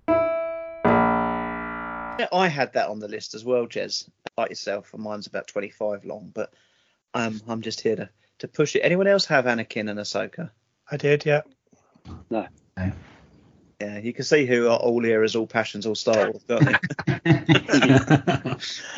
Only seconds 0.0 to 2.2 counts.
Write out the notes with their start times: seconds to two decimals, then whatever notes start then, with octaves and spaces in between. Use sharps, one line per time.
0.08 E4
0.85 A#1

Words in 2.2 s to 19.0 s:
Else? I had that on the list as well, Jez, like yourself. And mine's about 25 long, but um, I'm just here to to push it. Anyone else have Anakin and Ahsoka? I did, yeah. Yeah, you can see who are all eras, all passions, all Star Wars, can't you?